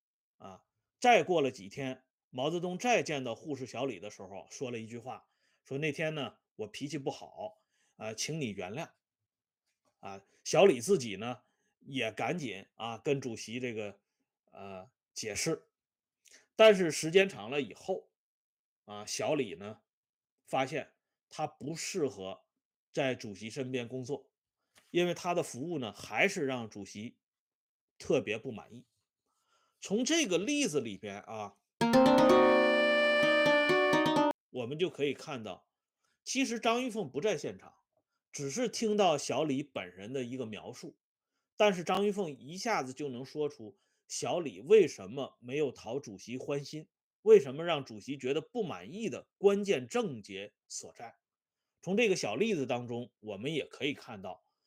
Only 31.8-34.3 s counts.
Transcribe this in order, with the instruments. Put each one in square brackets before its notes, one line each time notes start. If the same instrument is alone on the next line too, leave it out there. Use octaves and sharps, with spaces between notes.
[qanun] A#3
C4
D4
D#4
[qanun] F#4 [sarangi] D5
[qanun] D#4
D4
F#4
D#4
D#4
D4